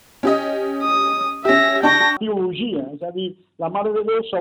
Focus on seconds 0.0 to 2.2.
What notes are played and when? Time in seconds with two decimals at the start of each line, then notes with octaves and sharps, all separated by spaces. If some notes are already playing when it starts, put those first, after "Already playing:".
0.23 C#4 G4 D#5
0.82 D#6
1.45 C#4 G4 E5 A#6
1.83 D4 G5 A5 C#6 A#6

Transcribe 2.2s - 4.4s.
teologia, és a dir, la Mare de Déu se